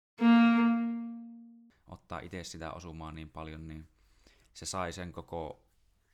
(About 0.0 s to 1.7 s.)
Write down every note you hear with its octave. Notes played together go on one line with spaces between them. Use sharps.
A#3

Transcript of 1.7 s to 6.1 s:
ottaa itse sitä osumaan niin paljon, niin se sai sen koko